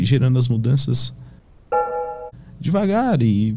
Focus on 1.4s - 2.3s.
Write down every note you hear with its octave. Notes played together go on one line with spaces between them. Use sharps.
B4 D#5 G#5 B5